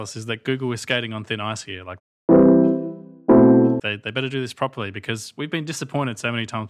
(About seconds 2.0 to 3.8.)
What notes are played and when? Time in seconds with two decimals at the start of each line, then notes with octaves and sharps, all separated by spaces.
2.29 E3 G3 C4 G4 B4
3.28 B2 A3 C4 E4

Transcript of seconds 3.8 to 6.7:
they, they better do this properly because we've been disappointed so many times